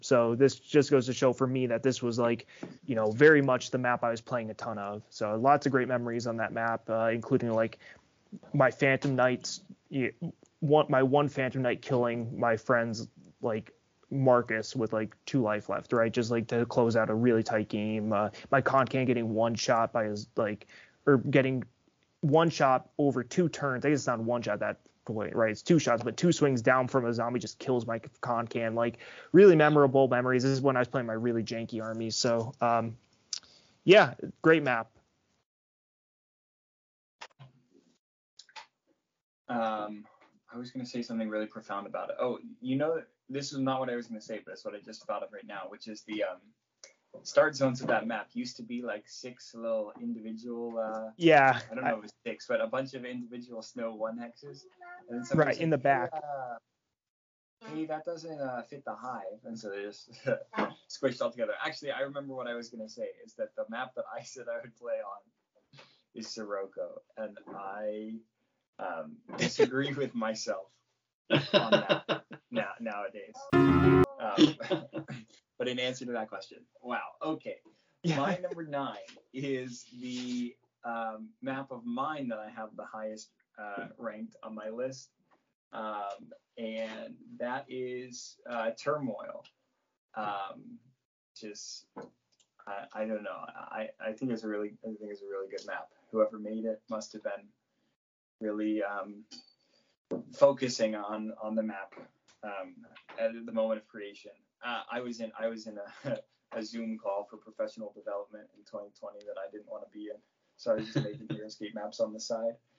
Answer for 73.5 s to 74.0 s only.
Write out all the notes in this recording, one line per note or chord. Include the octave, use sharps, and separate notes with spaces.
C#3 F4
F2
C#3 F#4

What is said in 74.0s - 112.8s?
Um, but in answer to that question, wow. Okay. My number nine is the um, map of mine that I have the highest uh, ranked on my list. Um, and that is uh, Turmoil. Um, just I, I, don't know. I, I think it's a really I think it's a really good map. Whoever made it must have been really um, focusing on on the map um, at the moment of creation. Uh, I was in I was in a, a Zoom call for professional development in 2020 that I didn't want to be in, so I was just making escape maps on the side,